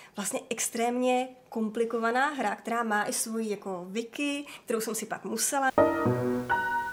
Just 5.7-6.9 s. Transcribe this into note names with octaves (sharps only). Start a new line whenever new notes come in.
D4 E4 A#4 D#5
B2
A#5 F#6